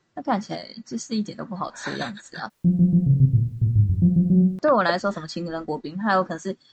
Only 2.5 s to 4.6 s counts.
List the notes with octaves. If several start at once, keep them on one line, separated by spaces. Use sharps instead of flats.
F3
F3
F3
C#3
C3
A#2
A#2
G#2
F#2
F3
F3
F#3